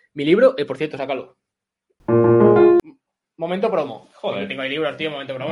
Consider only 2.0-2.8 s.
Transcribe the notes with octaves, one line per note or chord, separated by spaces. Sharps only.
A#2
A#2
G#3
F4